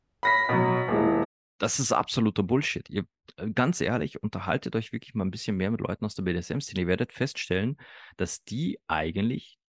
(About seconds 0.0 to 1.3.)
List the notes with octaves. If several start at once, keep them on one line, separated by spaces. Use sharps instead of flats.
B5 A#6 B6
B2 F#3
D#1 G#3 E4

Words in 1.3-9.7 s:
Das ist absoluter Bullshit. Ihr, äh, ganz ehrlich, unterhaltet euch wirklich mal ein bisschen mehr mit Leuten aus der BDSM-Szene. Ihr werdet feststellen, dass die eigentlich